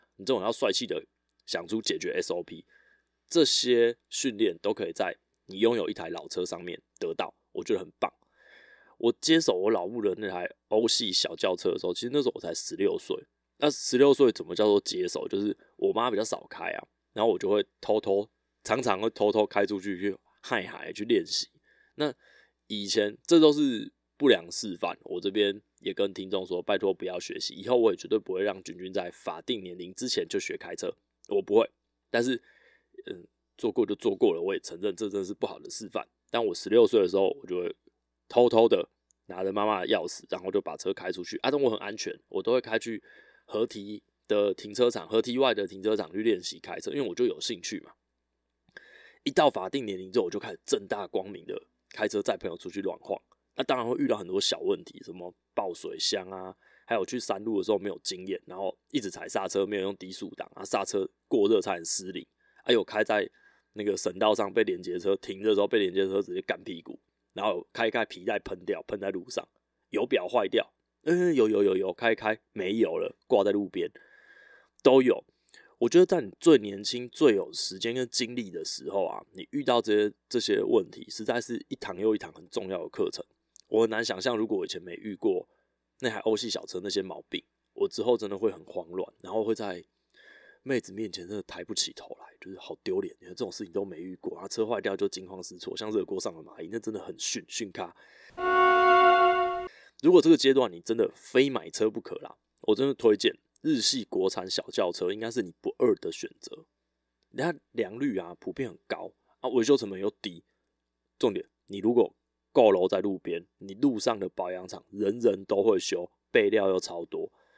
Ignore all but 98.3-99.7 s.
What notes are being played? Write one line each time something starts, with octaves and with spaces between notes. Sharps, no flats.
F#4 F5